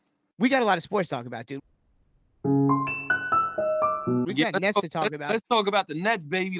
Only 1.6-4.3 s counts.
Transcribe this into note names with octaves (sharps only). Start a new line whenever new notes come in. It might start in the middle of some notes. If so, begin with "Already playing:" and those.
C#3
C6
E7
F#6
E6
D#5
D6
B2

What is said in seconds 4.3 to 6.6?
We've Yeah, got Nets to talk let's- about. Let's talk about the Nets, baby.